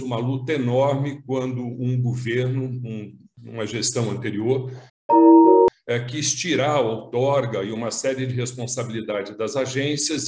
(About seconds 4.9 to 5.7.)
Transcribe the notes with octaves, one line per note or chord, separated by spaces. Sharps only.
E4 A#4 D5 A#5
F#4 A#4 C#5